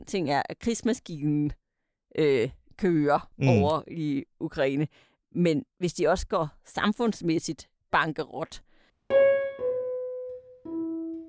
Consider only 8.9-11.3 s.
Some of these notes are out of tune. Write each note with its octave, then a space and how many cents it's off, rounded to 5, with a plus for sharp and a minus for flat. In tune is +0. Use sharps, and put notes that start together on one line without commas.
C#5 -15
B4 +35
E4 -15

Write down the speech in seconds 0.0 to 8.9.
ting er, at krigsmaskinen øh, kører mm. over i Ukraine, men hvis de også går samfundsmæssigt bankerot,